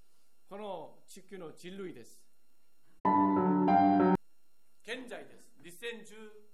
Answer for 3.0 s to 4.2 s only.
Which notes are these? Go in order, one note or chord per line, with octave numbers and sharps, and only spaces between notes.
G2 A5 B5
D3 F#3
G2 F5 G5
F#3